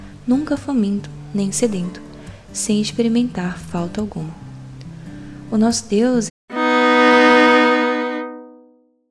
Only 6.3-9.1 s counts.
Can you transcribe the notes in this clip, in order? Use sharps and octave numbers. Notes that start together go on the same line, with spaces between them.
B3 D#4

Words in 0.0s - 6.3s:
nunca faminto nem sedento sem experimentar falta alguma. O nosso Deus